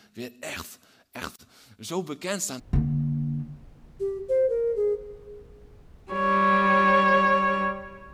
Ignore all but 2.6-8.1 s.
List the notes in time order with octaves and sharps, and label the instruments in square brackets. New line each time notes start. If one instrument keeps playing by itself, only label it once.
[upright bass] D3 A#3
[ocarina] G4
C5
A#4
G#4
[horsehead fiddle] G3 C#5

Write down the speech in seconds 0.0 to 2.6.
weer echt, echt zo bekend staan